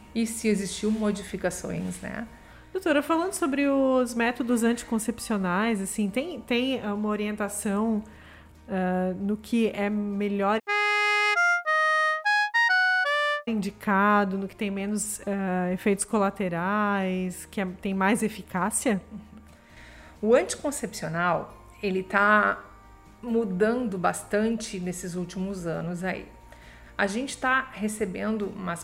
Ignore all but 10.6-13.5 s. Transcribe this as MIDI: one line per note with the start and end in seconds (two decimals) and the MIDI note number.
10.68 11.36 68
11.36 11.56 77
11.66 12.17 75
12.25 12.45 80
12.54 12.65 82
12.69 13.00 78
13.05 13.36 74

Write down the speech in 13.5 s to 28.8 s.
indicado, no que tem menos uh, efeitos colaterais, que é, tem mais eficácia? O anticoncepcional, ele tá mudando bastante nesses últimos anos aí. A gente está recebendo umas